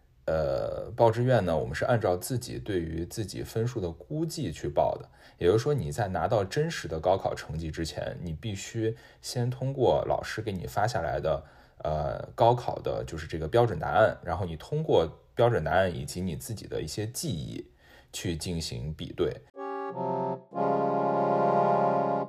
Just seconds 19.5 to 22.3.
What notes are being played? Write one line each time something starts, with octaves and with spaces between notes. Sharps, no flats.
C#4 G4 C#5
C3 F3 F#3
C#3 F3 G3 G#3 C#4 F4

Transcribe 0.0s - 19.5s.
呃报志愿呢，我们是按照自己对于自己分数的估计去报的，也就是说你在拿到真实的高考成绩之前，你必须先通过老师给你发下来的呃高考的就是这个标准答案，然后你通过标准答案以及你自己的一些记忆。去进行比对，